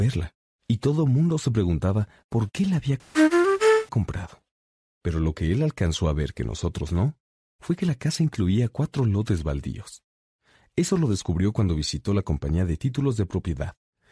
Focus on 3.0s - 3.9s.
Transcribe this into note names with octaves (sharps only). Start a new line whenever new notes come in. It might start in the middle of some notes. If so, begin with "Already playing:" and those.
D#4
F4
G4
A4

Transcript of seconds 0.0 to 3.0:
verla, y todo mundo se preguntaba por qué la había